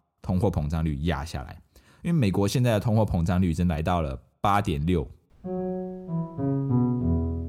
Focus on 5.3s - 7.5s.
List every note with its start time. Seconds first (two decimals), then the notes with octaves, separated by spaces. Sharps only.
5.45 F#3
6.07 E3
6.38 C#3
6.70 B2
7.01 E2